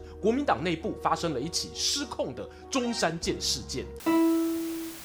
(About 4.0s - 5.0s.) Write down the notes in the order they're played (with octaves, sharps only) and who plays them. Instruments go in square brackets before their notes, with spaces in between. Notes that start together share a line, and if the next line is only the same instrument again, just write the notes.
[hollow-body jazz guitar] E4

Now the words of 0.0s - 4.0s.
国民党内部发生了一起失控的中山舰事件，